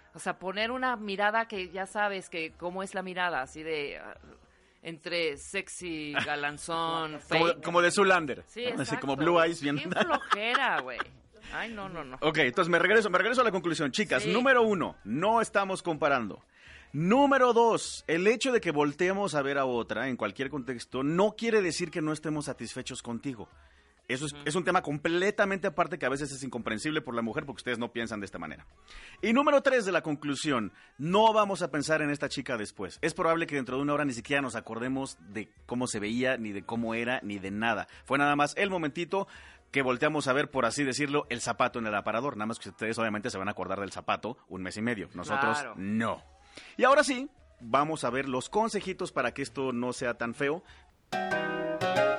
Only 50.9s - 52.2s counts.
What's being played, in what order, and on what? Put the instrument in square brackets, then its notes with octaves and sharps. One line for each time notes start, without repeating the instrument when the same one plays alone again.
[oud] G3 F#4 [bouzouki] E5
[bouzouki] E3 D#4
[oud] F#3 C#4 [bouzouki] F#4
[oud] C#4 G#4 [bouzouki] D#4 D#5 F5